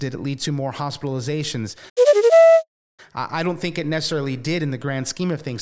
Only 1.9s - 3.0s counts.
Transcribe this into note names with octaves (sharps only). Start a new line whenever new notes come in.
B4
D5
G#4
A#4
E5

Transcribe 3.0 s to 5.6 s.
I don't think it necessarily did in the grand scheme of things.